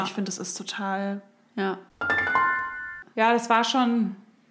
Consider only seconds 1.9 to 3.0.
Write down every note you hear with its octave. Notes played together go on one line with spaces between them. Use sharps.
F6
A6
C7
F#6
C6